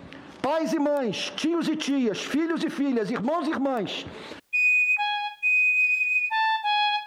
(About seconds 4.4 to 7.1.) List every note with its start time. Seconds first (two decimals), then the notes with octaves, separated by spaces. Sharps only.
4.53 D#7
4.98 G#5
5.43 D#7
6.30 A5
6.63 G#5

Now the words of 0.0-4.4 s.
pais e mães, tios e tias, filhos e filhas, irmãos e irmãs